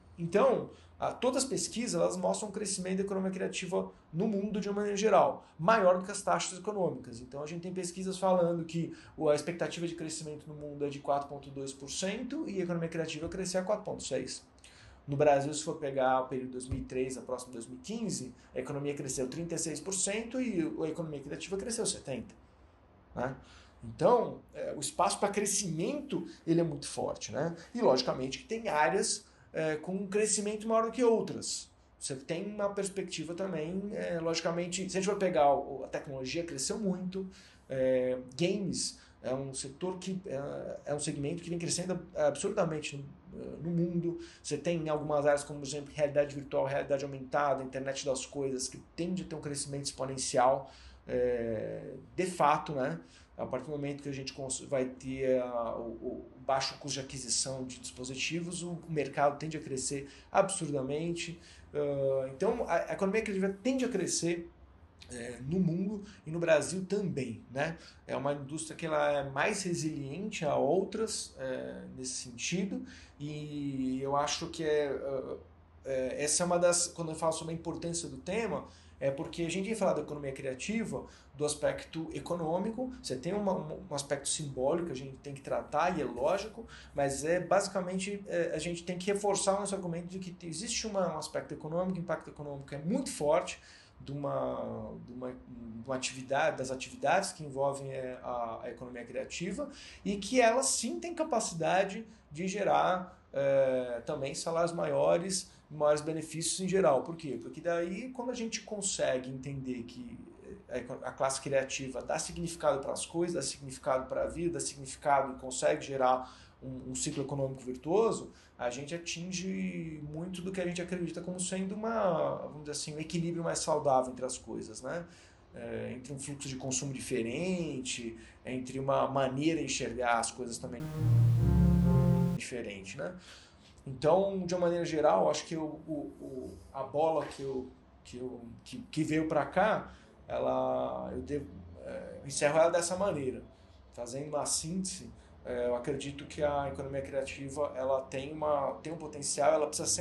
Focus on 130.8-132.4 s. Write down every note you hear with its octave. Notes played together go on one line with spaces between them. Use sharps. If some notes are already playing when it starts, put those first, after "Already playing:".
Already playing: D#3
A#1 A#2
C#2 C#3 F3
C#2 C3 F3